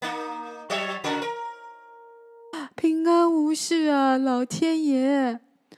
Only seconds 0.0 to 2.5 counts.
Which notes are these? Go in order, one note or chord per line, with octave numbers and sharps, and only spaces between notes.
A#3 D#4
F#3 C#5 E5
C#3 F#4 A#4
A#4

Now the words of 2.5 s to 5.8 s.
平安无事啊！老天爷，